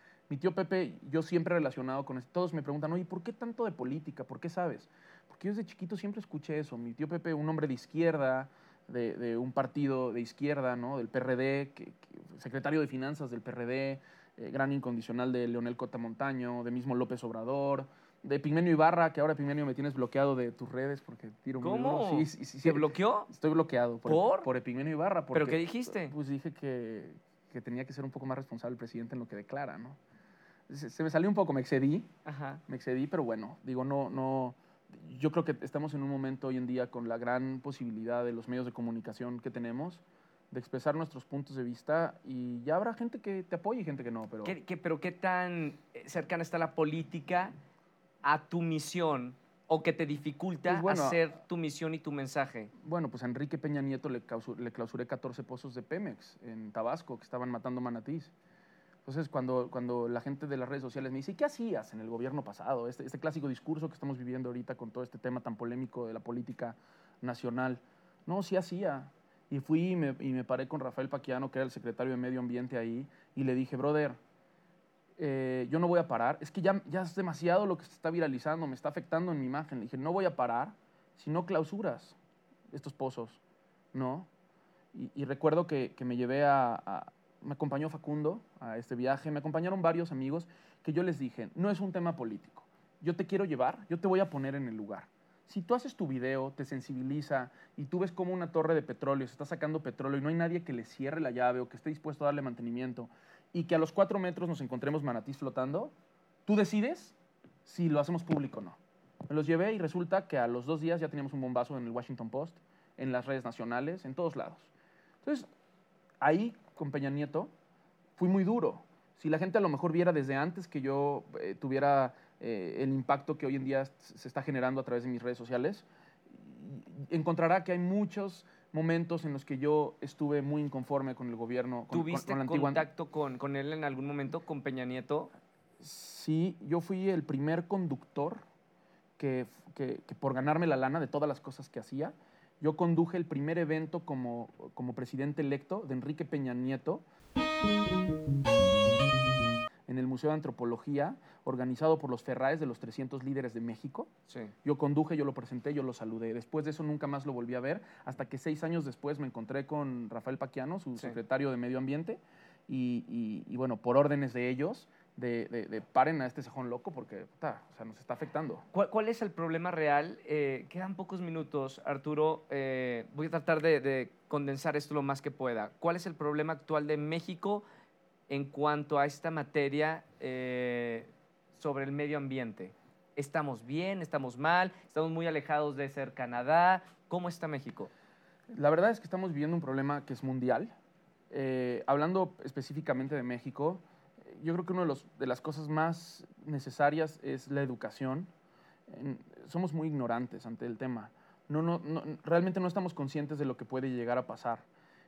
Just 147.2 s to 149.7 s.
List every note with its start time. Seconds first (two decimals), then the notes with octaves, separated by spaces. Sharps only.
147.36 C4 D#4
147.64 G#3
147.86 F3
147.91 F#3
148.08 D#3
148.27 C#3
148.45 A#2 C#5
148.59 F#2
148.72 G#2
148.86 A#2
148.99 C#3 D#5
149.13 C3
149.27 C3
149.40 A#2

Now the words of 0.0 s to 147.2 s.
Mi tío Pepe, yo siempre relacionado con esto, todos me preguntan, oye, ¿por qué tanto de política? ¿Por qué sabes? Porque yo desde chiquito siempre escuché eso. Mi tío Pepe, un hombre de izquierda, de, de un partido de izquierda, ¿no? Del PRD, que- que- secretario de Finanzas del PRD, eh, gran incondicional de Leonel Cota Montaño, de mismo López Obrador, de Pigmenio Ibarra, que ahora Pigmenio me tienes bloqueado de tus redes porque tiro muy ¿Cómo? duro. Sí, sí, sí, ¿Se sí. bloqueó? Estoy bloqueado por, ¿Por? por Epigmenio Ibarra. ¿Pero porque, qué dijiste? Pues dije que, que tenía que ser un poco más responsable el presidente en lo que declara, ¿no? Se, se me salió un poco, me excedí, Ajá. me excedí, pero bueno, digo, no, no, yo creo que estamos en un momento hoy en día con la gran posibilidad de los medios de comunicación que tenemos de expresar nuestros puntos de vista y ya habrá gente que te apoye y gente que no, pero... ¿Qué, qué- pero qué tan eh, cercana está la política a tu misión o que te dificulta Pues bueno, hacer tu misión y tu mensaje? Bueno, pues a Enrique Peña Nieto le, causu- le clausuré 14 pozos de Pemex en Tabasco que estaban matando manatís. Entonces, cuando, cuando la gente de las redes sociales me dice, ¿y qué hacías en el gobierno pasado? Este, este clásico discurso que estamos viviendo ahorita con todo este tema tan polémico de la política nacional. No, sí hacía. Y fui y me, paré con Rafael Paquiano, que era el secretario de Medio Ambiente ahí, y le dije, brother, eh, yo no voy a parar. Es que ya, ya es demasiado lo que se está viralizando, me está afectando en mi imagen. Le dije, no voy a parar si no clausuras estos pozos, ¿no? Y, recuerdo que, que me llevé a, a- Me acompañó Facundo a este viaje, me acompañaron varios amigos que yo les dije, no es un tema político, yo te quiero llevar, yo te voy a poner en el lugar. Si tú haces tu video, te sensibiliza y tú ves como una torre de petróleo se está sacando petróleo y no hay nadie que le cierre la llave o que esté dispuesto a darle mantenimiento y que a los cuatro metros nos encontremos manatís flotando, tú decides si lo hacemos público o no. Me los llevé y resulta que a los dos días ya teníamos un bombazo en el Washington Post, en las redes nacionales, en todos lados. Entonces, ahí con Peña Nieto fui muy duro. Si la gente a lo mejor viera desde antes que yo eh, tuviera eh, el impacto que hoy en día se está generando a través de mis redes sociales, encontrará que hay muchos momentos en los que yo estuve muy inconforme con el gobierno. Con, ¿Tuviste con, contacto con, con, él en algún momento, con Peña Nieto? Sí, yo fui el primer conductor que, que, que, por ganarme la lana de todas las cosas que hacía, yo conduje el primer evento como, como presidente electo de Enrique Peña Nieto